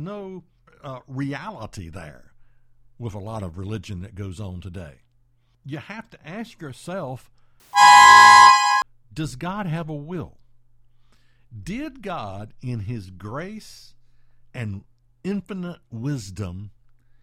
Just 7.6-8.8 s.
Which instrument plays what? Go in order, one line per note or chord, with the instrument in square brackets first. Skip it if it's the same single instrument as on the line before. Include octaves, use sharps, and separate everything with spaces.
[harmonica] G#5 B5 C6